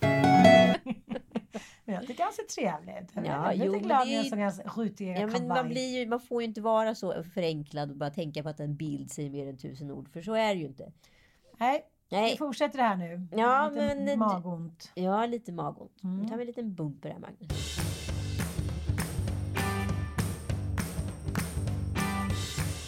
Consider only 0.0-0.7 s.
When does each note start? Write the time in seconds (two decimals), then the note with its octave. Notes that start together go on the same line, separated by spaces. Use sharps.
0.02 C#3 E5
0.24 F#5
0.34 F#3 B3
0.44 E5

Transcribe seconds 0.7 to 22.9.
Men jag tycker han ser trevlig ut. Jag Ja, är lite jo, men glad det när är jag såg hans skjutiga Ja, men man, blir ju, man får ju inte vara så förenklad och bara tänka på att en bild säger mer än tusen ord. För så är det ju inte. Nej, Nej. vi fortsätter det här nu. Ja, Lite men- magont. Ja, lite magont. Mm. Nu tar vi en liten bumper här, Magnus.